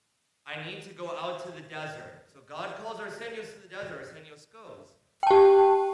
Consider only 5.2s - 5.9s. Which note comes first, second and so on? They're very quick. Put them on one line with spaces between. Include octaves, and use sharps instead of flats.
G5 A5 G4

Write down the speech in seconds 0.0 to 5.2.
I need to go out to the desert. So God calls Arsenios to the desert. Arsenios goes.